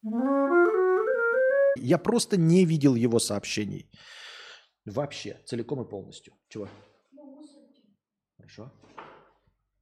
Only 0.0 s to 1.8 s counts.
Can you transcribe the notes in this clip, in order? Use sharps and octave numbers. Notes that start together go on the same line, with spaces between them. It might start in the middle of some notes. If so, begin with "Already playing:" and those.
A3
A#3
C4
C#4
F4
A4
F#4
A4
C5
A#4
C5
C#5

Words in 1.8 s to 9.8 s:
Я просто не видел его сообщений. Вообще, целиком и полностью. Чего? Хорошо.